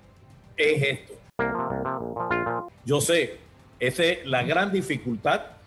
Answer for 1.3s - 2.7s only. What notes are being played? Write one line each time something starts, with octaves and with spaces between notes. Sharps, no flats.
C2 A#3
C3 F3
C2
C3 F3
A#1
A#2 F3
A#1 F4
A#2 F3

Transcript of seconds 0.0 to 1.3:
Es esto.